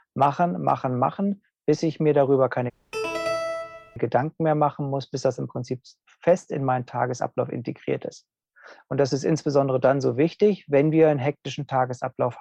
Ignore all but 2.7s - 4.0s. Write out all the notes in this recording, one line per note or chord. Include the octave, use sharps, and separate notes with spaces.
A4
E4
E5
E5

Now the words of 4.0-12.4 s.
Gedanken mehr machen muss, bis das im Prinzip fest in meinen Tagesablauf integriert ist. Und das ist insbesondere dann so wichtig, wenn wir einen hektischen Tagesablauf